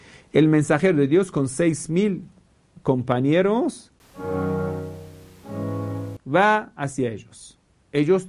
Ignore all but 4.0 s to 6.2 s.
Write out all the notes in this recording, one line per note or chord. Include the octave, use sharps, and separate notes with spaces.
F#2 D#3 F#3 C#4
G#2 E3 G#3 C#4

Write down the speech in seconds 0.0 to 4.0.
El mensajero de Dios con seis mil compañeros